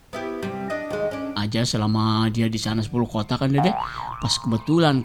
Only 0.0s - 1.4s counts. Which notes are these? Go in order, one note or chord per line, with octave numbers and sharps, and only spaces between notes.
B3 E4 G4
C3 G3
D4 D#5
D#2 G#3
C#4 D4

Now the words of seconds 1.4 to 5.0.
aja selama dia di sana 10 kota kan Dede. Pas kebetulan